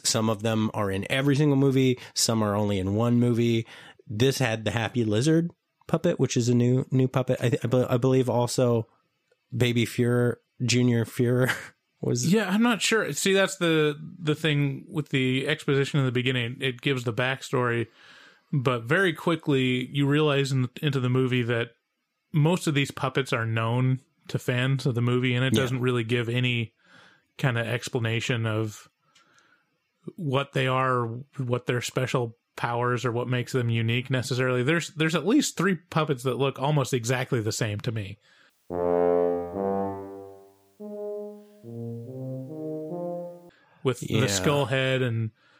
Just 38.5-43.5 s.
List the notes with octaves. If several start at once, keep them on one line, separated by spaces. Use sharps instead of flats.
F2
G2
G#3
A#2
C3
D#3
F3